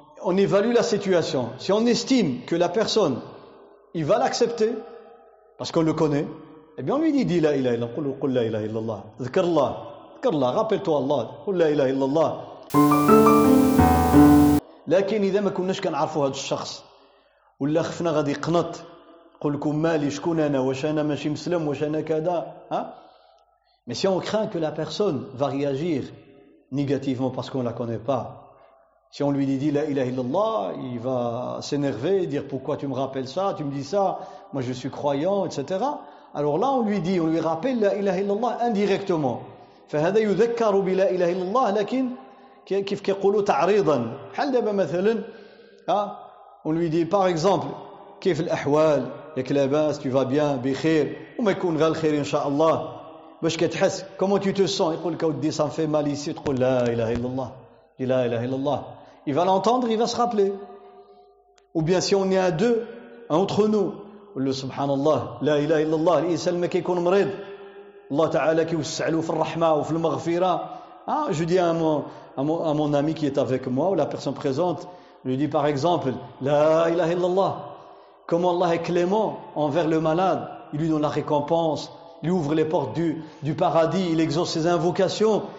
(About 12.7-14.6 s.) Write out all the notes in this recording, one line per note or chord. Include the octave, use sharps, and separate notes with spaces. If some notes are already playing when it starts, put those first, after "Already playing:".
D3 C6
D6
A3 E6
D6
C4
E2
D3